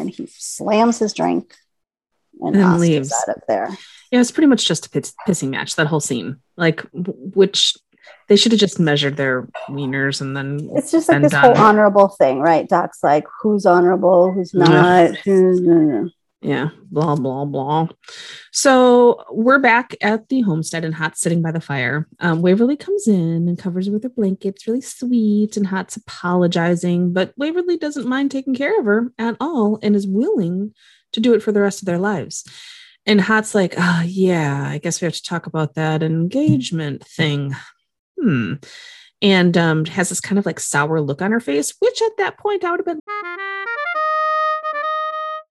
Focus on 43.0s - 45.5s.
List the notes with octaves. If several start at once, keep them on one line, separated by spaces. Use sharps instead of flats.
G#4
F4
G4
A#4
D5
F5
D#5
D#5
D5
D#5
D#5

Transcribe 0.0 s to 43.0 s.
then he slams his drink and, And leaves. out of there. Yeah, it's pretty much just a piss- pissing match, that whole scene. Like, w- which they should have just measured their wieners and then It's just like this done. whole honorable thing, right? Doc's like, who's honorable, who's not. Who's, yeah, blah, blah, blah. So we're back at the homestead and Haught's sitting by the fire. Um, Waverly comes in and covers her with her blanket. It's really sweet, and Haught's apologizing, but Waverly doesn't mind taking care of her at all and is willing to do it for the rest of their lives. And Haught's like, ah, yeah, I guess we have to talk about that engagement thing. Hmm. And um, has this kind of like sour look on her face, which at that point I would have been